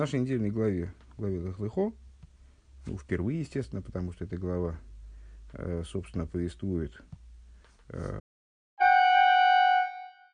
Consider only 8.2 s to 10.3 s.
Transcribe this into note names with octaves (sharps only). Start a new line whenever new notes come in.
F#5 G5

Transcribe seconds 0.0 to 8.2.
нашей недельной главе, главе лех лихо, ну, впервые, естественно, потому что эта глава, собственно, повествует